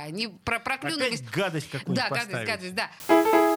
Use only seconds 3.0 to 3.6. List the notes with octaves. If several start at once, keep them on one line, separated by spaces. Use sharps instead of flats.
E4 G#4
A4
E4 G#4